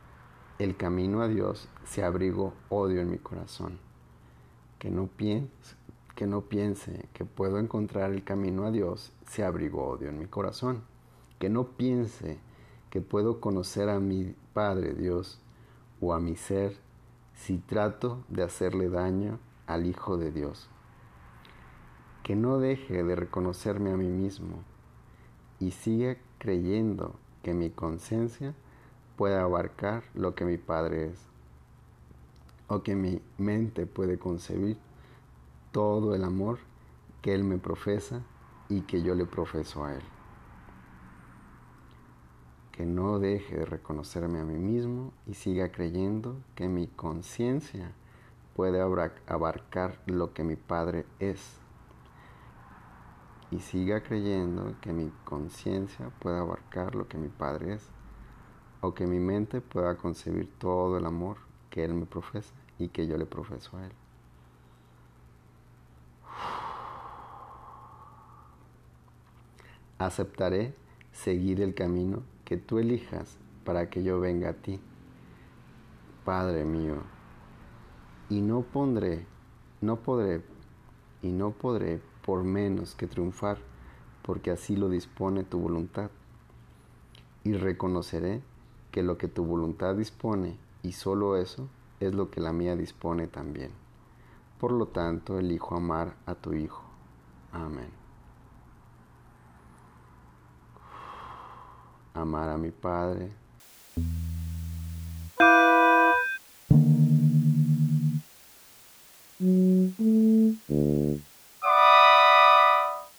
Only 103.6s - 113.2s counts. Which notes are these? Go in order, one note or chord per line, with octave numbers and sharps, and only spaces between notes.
E2
E4 B4 F5 D6 G6 D#7
D3 D#3 A#3
F#3
A3
D2
D5 E5 F#5 B5 D6 D#6